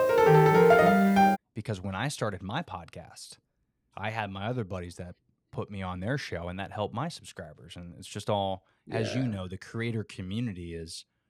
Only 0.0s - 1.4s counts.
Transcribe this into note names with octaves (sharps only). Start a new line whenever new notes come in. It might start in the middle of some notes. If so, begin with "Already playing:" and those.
Already playing: C5 D#5
A#4
A4
D#3 G4
A4
A4
F3 A#4
F5
D#5
G3 F5
G5